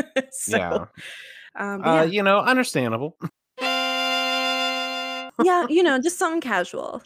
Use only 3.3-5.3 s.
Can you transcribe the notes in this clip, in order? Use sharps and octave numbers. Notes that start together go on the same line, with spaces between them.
C4 F5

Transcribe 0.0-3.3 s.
so, yeah. Um, Uh, yeah. you know, understandable.